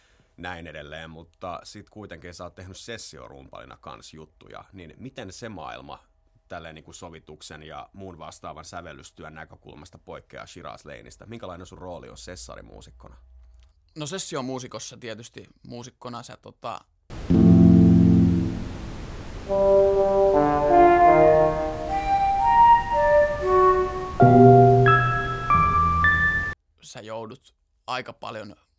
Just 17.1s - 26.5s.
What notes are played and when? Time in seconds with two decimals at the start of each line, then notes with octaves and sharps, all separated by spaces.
17.30 F2 A2
19.49 G3
19.96 G3
20.34 D3
20.70 F4
21.07 D#3
21.89 G5
22.39 A#5
22.92 D5
23.41 F#4
24.20 B2 G4 F5
24.86 E6 G#6
25.50 E2 D6
26.04 A6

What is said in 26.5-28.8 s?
sä joudut aika paljon